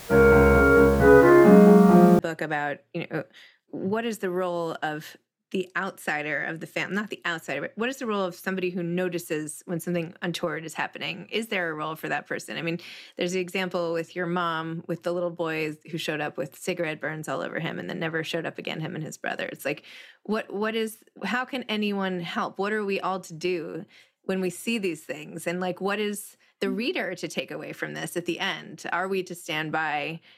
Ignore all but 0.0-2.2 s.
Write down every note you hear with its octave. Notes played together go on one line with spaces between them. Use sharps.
C#2 A#4 C#5
C#2
C#3
C#2
C#3 G#4 B4
C#4 D#4 F4
F#3 G#3 A#3
G#3
F3